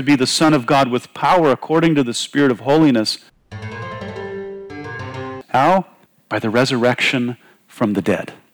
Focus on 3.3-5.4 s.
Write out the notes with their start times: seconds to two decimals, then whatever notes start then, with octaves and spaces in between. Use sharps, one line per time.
3.52 A2
3.62 A2
3.72 A#2
3.82 F3
3.91 A3
4.01 G3
4.08 A3
4.16 G3
4.70 D3
4.84 A#2
4.99 C3
5.14 C3